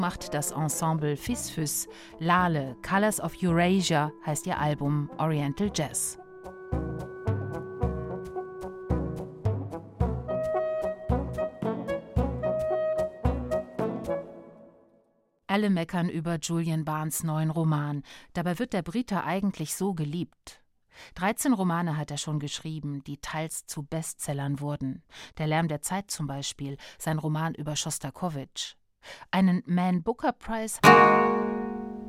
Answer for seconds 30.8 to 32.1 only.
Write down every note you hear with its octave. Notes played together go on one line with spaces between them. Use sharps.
G#3 A#3 F#4